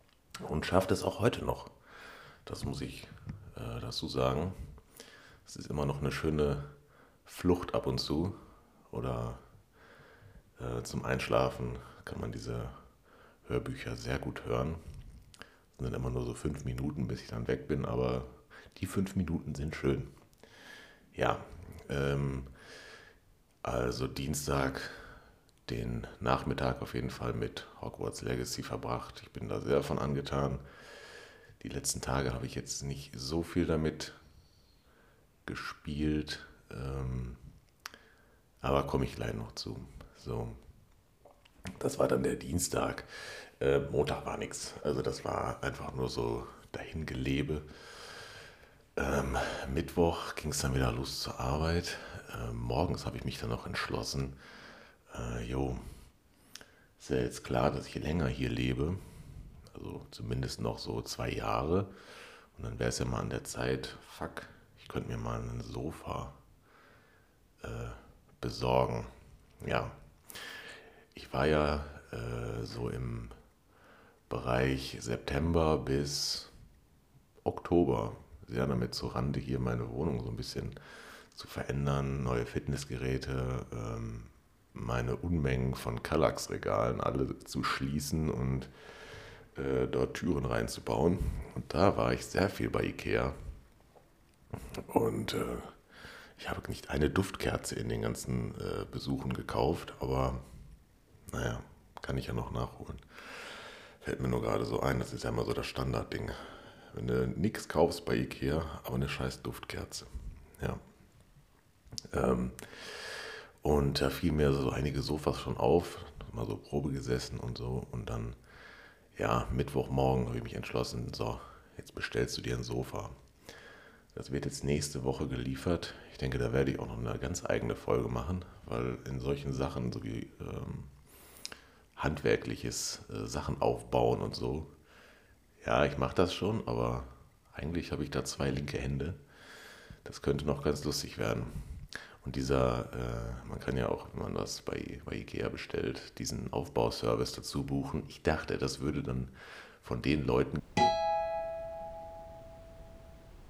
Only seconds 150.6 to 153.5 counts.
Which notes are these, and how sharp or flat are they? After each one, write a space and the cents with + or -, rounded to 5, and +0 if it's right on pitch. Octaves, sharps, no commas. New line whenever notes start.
E5 +0 G#5 +0